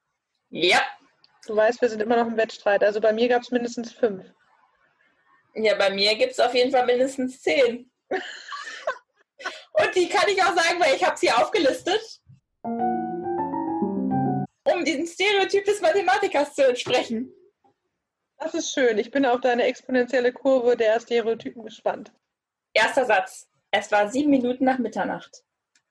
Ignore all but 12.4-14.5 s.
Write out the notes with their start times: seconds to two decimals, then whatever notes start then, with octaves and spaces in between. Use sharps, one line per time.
12.64 A#3 F5
12.79 F3 F#5
12.94 E4
13.09 F3
13.23 F3 G5
13.38 C#4 A5
13.53 E4 A#5
13.66 E4 G#5
13.82 G3
13.96 C4
14.11 C#3 G5
14.25 G3 F#5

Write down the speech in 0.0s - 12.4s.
Ja. Du weißt, wir sind immer noch im Wettstreit. Also bei mir gab es mindestens fünf. Ja, bei mir gibt es auf jeden Fall mindestens zehn. Und die kann ich auch sagen, weil ich habe sie aufgelistet,